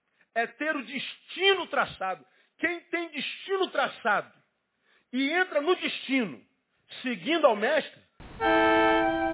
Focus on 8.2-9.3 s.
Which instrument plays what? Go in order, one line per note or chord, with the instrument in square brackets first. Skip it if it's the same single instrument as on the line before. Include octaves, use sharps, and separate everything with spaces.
[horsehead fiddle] E4 G5 [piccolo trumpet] A4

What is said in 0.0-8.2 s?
é ter o destino traçado. Quem tem destino traçado e entra no destino, seguindo ao mestre,